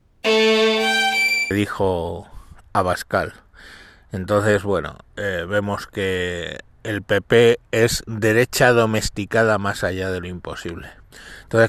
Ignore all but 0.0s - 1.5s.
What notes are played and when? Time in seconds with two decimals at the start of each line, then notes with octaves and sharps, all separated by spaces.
0.24 A3 A4
0.78 G5
1.14 D7